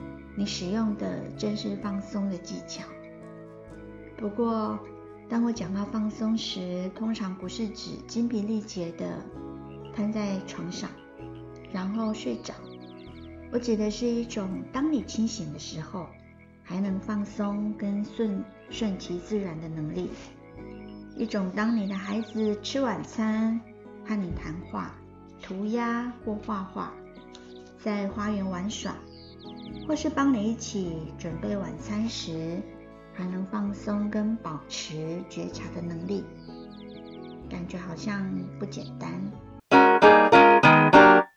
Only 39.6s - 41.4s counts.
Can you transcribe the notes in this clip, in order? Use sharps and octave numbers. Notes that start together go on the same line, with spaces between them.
G#3 C#4 F#4 A#4
G3 A#3 D#4 G#4
G#3 C#4 F4 A#4
D#3 G#3 B3
F#3 A#3 D4 G4 A#4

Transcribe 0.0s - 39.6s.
你使用的正是放松的技巧。不过，当我讲到放松时，通常不是指精疲力竭的瘫在床上，然后睡着。我指的是一种当你清醒的时候，还能放松跟顺顺其自然的能力。一种当你的孩子吃晚餐，和你谈话、涂鸦或画画，在花园玩耍，或是帮你一起准备晚餐时，还能放松跟保持觉察的能力，感觉好像不简单，